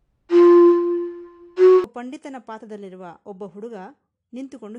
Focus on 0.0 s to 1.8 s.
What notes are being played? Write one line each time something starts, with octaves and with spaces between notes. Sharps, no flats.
F4
F#4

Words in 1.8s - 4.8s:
ಪಂಡಿತನ ಪಾತ್ರದಲ್ಲಿರುವ ಒಬ್ಬ ಹುಡುಗ ನಿಂತುಕೊಂಡು